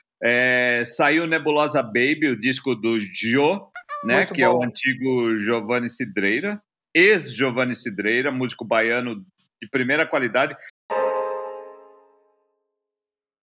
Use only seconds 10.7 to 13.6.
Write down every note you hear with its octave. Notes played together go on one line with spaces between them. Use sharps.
G#4 A4 C5 D#5 A5 A#5